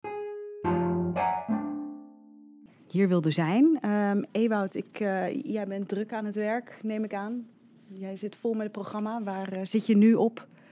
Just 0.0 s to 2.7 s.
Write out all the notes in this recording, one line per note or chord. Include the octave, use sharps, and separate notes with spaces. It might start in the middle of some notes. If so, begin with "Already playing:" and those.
G#4
F#2 F3 D#4 F4 G4 A5
D5 E5 F#5 G#5 A#5
A3 C4 D4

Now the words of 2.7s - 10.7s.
hier wilden zijn. Ehm Ewout, ik, eh, jij bent druk aan het werk, neem ik aan. Jij zit vol met het programma. Waar zit je nu op?